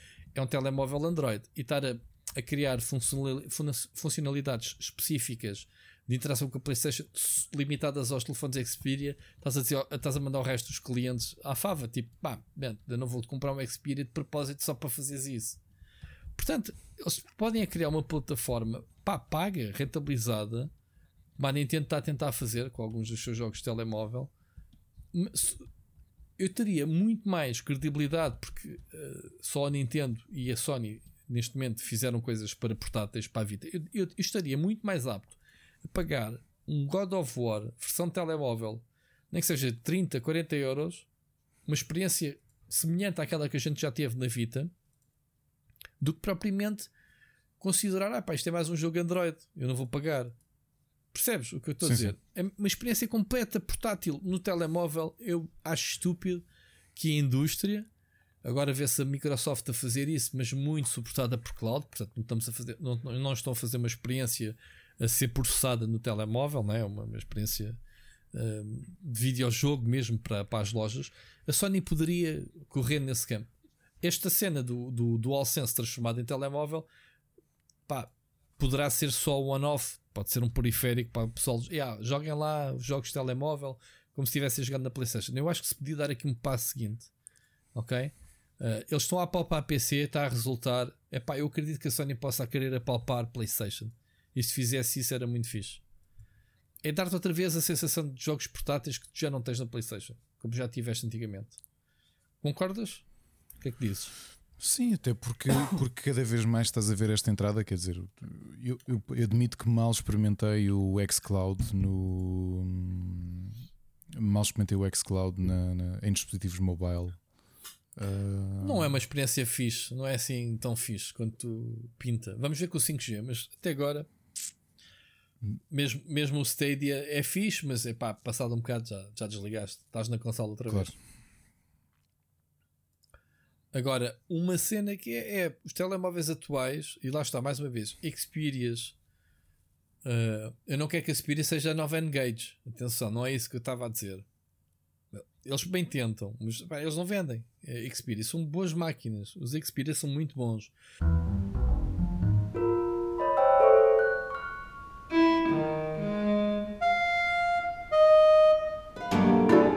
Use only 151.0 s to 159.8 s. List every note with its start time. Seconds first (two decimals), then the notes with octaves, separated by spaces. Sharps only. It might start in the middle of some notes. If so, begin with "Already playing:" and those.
151.01 E2
151.27 G2
151.55 B1
151.68 F1
151.99 F3
152.22 G#2
152.55 F4 A#4
153.18 C#5 D#5 B5
153.37 C5 C#5 G5 E6
153.60 A4 C5 E5 C#6
153.99 F#6
154.30 C#6 F6
155.11 E4
155.49 D#3
155.99 G#3
156.81 F5
157.92 D#5
158.96 B4 F5
159.11 G2 B2 F#3 G3 A3 A#3
159.49 C3 F3 G3 E4 F#4 G#4 A4 D5